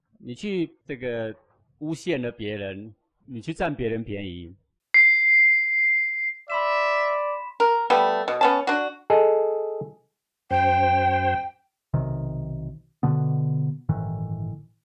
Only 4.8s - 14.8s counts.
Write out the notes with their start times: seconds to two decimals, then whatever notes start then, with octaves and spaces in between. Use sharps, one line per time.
4.94 C7
6.50 D5 E5 B5 C6 E7
7.07 B6
7.60 A#4
7.90 G3 A3 B3
8.28 B2
8.41 B3 C#4 A5
8.67 D4 F#4
9.10 G#4 A4 D#5
10.51 F#2 C5 G5
11.94 B1 C3 D#3
13.03 B2 D3 B3
13.89 G1 A2 D#3 E3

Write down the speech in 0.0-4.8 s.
你去这个诬陷了别人，你去占别人便宜，